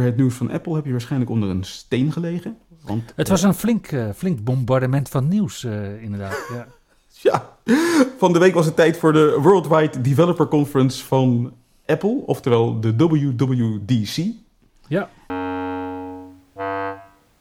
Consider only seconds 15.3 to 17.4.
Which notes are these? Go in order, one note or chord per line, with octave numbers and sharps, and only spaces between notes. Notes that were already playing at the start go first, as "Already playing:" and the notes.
Already playing: F#2
G2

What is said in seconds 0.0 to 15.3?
het nieuws van Apple, heb je waarschijnlijk onder een steen gelegen. Want, Het was een flink, uh, flink bombardement van nieuws, uh, inderdaad. Ja. ja, van de week was het tijd voor de Worldwide Developer Conference van Apple, oftewel de WWDC. Ja.